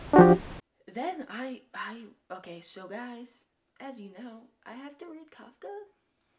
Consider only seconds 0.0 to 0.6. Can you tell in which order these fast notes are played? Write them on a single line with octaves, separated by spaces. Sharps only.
D4 F#4 F3 G4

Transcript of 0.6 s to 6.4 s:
Then I, I, okay, so guys, as you know, I have to read Kafka.